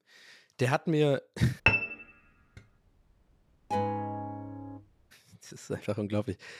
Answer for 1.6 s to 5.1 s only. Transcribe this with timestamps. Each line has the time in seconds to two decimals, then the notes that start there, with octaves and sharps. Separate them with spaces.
1.66 E7
3.70 G#2 C#4 B4 D#5 G#5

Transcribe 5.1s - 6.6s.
Das ist einfach unglaublich.